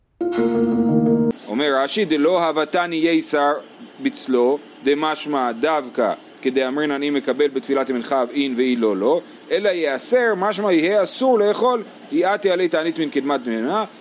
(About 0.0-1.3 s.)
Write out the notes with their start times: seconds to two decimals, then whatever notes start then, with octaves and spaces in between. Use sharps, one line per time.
0.21 F4
0.37 A#3
0.55 A#3
0.72 A#3
0.89 D#3
1.06 A#3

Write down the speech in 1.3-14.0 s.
אומר רש"י, דלא הבתני ייסר בצלו, דמשמע דווקא כדאמרין אני מקבל בתפילת המנחה אין ואי לא לא, אלא יאסר, משמע יהיה אסור לאכול, יעתי עלי תענית מן קדמת ממנה,